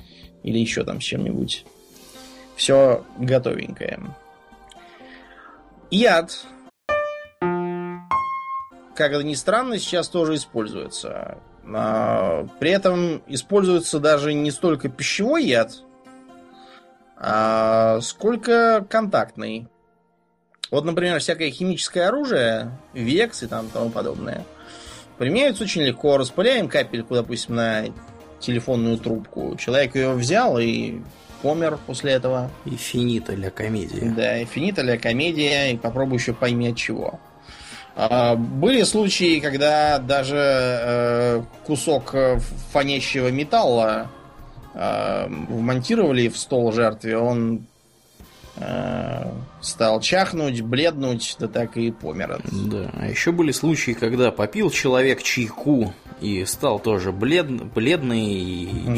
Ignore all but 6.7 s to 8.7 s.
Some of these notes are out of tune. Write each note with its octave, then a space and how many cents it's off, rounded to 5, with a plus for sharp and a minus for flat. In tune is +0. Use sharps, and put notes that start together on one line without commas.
D5 +10
F3 +15
C6 +35